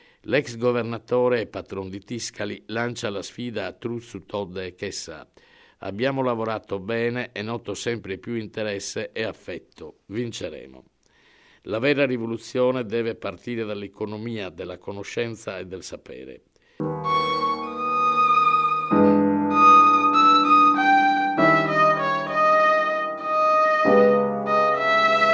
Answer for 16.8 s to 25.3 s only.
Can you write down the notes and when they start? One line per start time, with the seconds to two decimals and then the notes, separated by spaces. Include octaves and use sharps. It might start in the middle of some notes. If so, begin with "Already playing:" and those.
Already playing: D#2 D#3 G3 B3
17.07 C#6
17.68 D#6
18.91 G2 E3 G#3 B3
19.54 D#6
20.14 E6
20.46 D#6
20.77 G5
21.38 D#3 G3 C#4 E4 G4 E5
21.68 D#5
22.00 C#5
22.31 D#5
23.23 D#5
23.85 C#2 C#3 G#3 B3 G4
24.47 D#5
24.78 E5